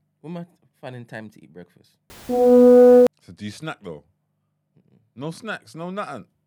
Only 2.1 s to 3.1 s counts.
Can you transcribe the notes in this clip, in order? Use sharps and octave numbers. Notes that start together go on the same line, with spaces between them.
B3